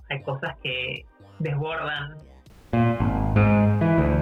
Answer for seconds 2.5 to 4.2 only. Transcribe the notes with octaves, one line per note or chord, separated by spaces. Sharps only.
A#2
G#1
G#2
E3
D2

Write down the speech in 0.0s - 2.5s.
Hay cosas que desbordan